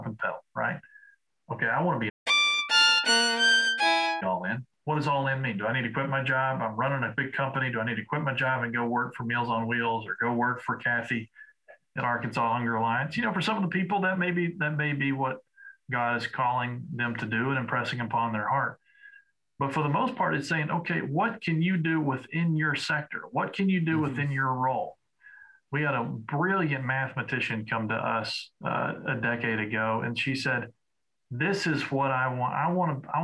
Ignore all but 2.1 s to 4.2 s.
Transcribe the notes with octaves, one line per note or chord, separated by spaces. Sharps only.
D6
A5 F6
A#3 F#6
G6
E4 G#5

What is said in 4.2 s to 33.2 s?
all in. What does all in mean? Do I need to quit my job? I'm running a big company. Do I need to quit my job and go work for Meals on Wheels or go work for Kathy? at Arkansas Hunger Alliance. You know, for some of the people, that may be that may be what God is calling them to do and impressing upon their heart. But for the most part, it's saying, okay, what can you do within your sector? What can you do Mhm. within your role? We had a brilliant mathematician come to us uh, a decade ago, and she said, "This is what I want. I want to. I